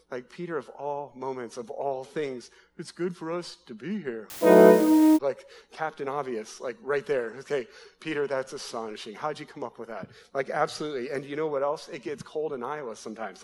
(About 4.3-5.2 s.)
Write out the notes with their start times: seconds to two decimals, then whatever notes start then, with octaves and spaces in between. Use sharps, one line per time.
4.42 F#3 A3 D#4 E4 B4
4.81 D#4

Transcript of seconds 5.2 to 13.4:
Like Captain Obvious, like right there. Okay, Peter, that's astonishing. How'd you come up with that? Like, absolutely. And you know what else? It gets cold in Iowa sometimes.